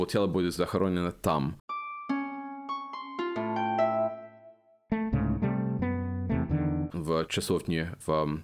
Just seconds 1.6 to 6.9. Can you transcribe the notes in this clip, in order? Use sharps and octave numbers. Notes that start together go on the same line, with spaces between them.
D6
C#4
C#6
C6
F4
A2
G5
E5
A3
C2 G#2 C#3 A3
C3 G3 A3
F#2 B3
E2 C3 A3
E2 D3 D#3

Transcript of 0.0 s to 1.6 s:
тело будет захоронено там,